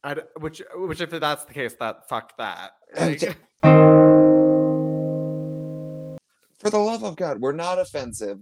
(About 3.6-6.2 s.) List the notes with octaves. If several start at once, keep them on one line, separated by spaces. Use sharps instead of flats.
D#3 C4 D#4 C5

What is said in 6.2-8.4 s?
For the love of God, we're not offensive.